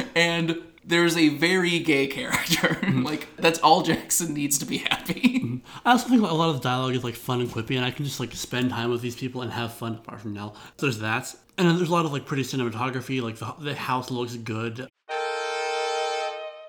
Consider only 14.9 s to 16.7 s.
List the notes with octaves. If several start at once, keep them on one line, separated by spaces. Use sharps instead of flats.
F4 A4 A#4 D#5 G5